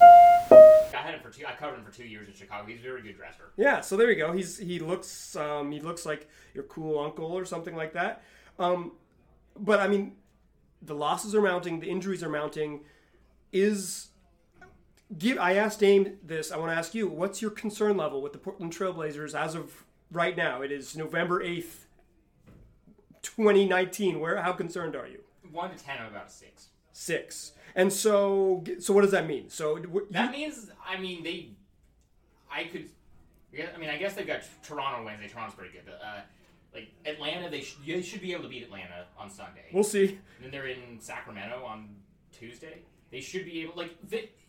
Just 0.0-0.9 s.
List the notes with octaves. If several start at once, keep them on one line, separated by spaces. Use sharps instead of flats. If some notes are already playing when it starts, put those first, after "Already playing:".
Already playing: F5
D#5